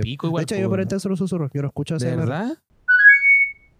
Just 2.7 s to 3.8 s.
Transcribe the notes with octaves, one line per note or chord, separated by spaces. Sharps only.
F#6
G#6
C#7